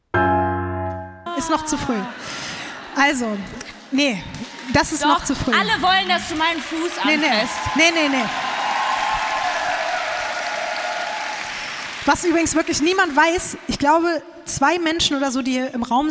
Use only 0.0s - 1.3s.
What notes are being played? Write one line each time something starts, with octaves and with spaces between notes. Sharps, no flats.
F#2 F4 G#5 E6 G6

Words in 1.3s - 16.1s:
Ist noch zu früh. Also, nee, das ist noch zu früh. alle wollen, dass du meinen Fuß Nee, nee, anfasst. nee, nee, nee. Was übrigens wirklich niemand weiß, ich glaube, zwei Menschen oder so, die hier im Raum